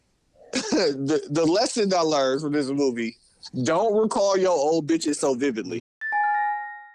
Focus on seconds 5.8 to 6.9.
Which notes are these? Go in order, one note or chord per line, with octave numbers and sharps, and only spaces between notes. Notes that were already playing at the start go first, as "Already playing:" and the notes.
A6
G#5
F6
A#6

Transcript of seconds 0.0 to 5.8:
the the lesson I learned from this movie: don't recall your old bitches so vividly.